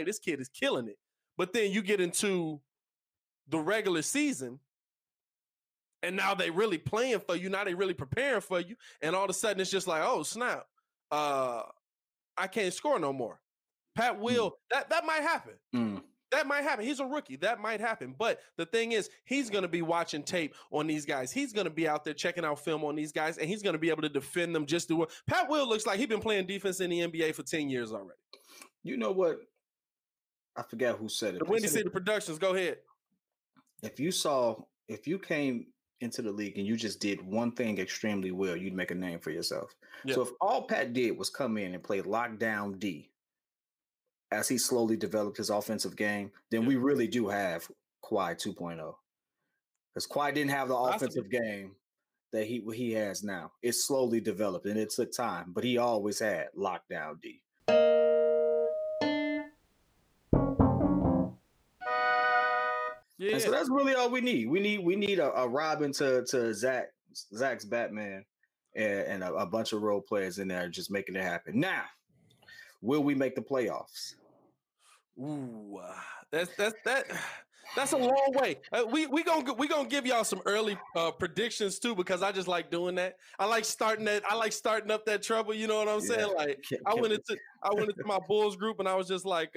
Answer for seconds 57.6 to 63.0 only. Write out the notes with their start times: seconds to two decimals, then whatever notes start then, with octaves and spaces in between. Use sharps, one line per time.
57.68 A#3 D#5
59.01 D4
60.32 F1 G#2 C#4
60.59 F#2 C3 A3 C4
60.80 F1 F#3 C#4 D4
61.04 B1 F#2 E3 C4
61.86 B4 D#5 F#5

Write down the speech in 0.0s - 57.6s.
This kid is killing it. But then you get into the regular season. And now they really playing for you. Now they really preparing for you. And all of a sudden it's just like, oh snap. Uh I can't score no more. Pat will that that might happen. Mm. That might happen. He's a rookie. That might happen. But the thing is, he's going to be watching tape on these guys. He's going to be out there checking out film on these guys, and he's going to be able to defend them just the way. Pat Will looks like he's been playing defense in the NBA for 10 years already. You know what? I forget who said it. The Windy City Productions, go ahead. If you saw, if you came into the league and you just did one thing extremely well, you'd make a name for yourself. Yeah. So if all Pat did was come in and play lockdown D as he slowly developed his offensive game, then we really do have Kawhi 2.0. Because Kawhi didn't have the offensive game that he he has now. It slowly developed and it took time, but he always had lockdown D.